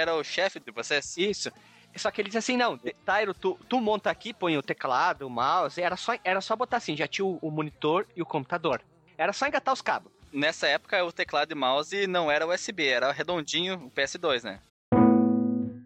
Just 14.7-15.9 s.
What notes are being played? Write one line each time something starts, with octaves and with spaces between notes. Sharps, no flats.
A2 B3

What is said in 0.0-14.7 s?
era o chefe de vocês? Isso. Só que ele disse assim, não, Tairo, tu, tu monta aqui, põe o teclado, o mouse, era só, era só botar assim, já tinha o, o monitor e o computador. Era só engatar os cabos. Nessa época, o teclado e mouse não era USB, era redondinho, o PS2, né?